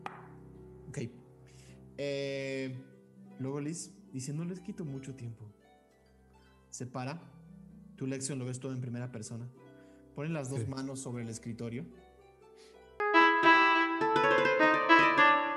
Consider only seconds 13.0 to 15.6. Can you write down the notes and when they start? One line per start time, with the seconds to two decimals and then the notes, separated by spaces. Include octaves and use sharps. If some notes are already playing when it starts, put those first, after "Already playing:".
Already playing: G#4
13.14 E4
13.43 E4 G4
14.01 A4
14.16 B4
14.24 C#5
14.31 C5
14.38 B4
14.45 C5
14.59 D#4
14.63 D#5
14.74 D5
14.89 E4
14.99 D5 D#5
15.17 D4 C#5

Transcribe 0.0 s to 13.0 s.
Ok. Eh, Logolis dice, "No les quito mucho tiempo." Se para. Tu lección lo ves todo en primera persona. Pone las dos Sí. manos sobre el escritorio.